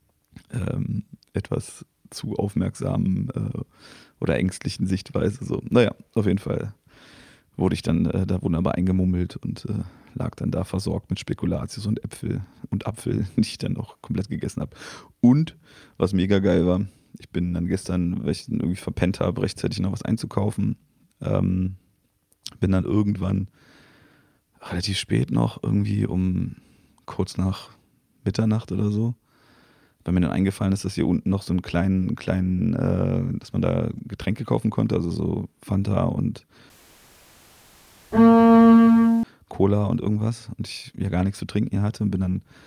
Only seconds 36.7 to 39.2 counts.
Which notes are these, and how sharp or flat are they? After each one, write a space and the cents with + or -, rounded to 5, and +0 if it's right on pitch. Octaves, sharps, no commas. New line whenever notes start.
A#3 -30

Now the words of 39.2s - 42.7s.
Cola und irgendwas und ich ja gar nichts zu trinken hier hatte und bin dann